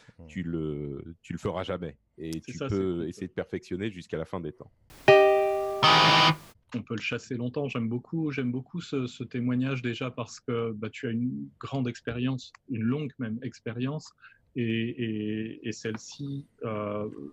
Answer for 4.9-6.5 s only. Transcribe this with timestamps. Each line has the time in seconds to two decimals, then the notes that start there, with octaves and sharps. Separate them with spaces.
5.08 G4 D#5
5.84 D#3 E3